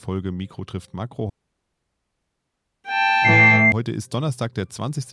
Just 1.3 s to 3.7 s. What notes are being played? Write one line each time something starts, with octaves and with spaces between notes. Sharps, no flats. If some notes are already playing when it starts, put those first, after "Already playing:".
G5 A5
A2 E3 A3 C7